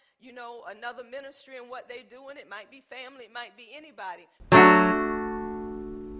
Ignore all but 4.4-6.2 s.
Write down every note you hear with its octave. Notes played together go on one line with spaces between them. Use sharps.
F#3 A3 D4 F#4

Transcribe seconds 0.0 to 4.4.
you know, another ministry and what they're doing. It might be family, it might be anybody.